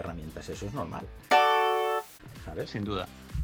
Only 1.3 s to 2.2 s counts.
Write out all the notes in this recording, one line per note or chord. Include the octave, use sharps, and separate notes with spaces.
F#4 A4 D5